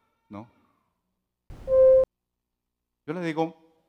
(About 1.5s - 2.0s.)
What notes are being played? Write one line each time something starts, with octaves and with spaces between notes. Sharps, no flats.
C5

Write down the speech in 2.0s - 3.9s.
Yo le digo